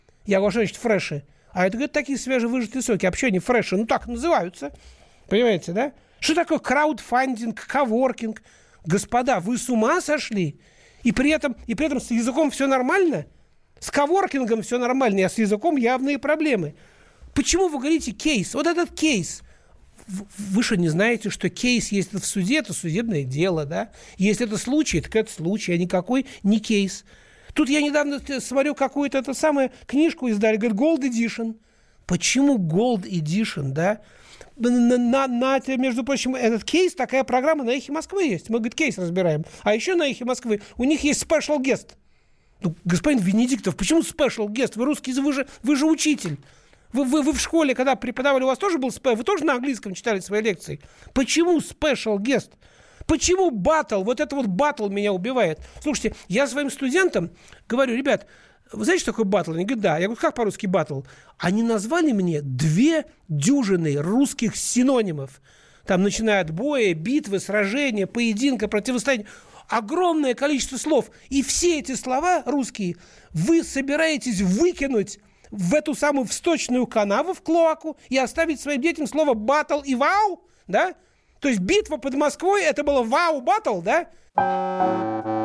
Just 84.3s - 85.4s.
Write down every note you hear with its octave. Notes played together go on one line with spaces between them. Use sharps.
F#3 G5
A2 F#5
A2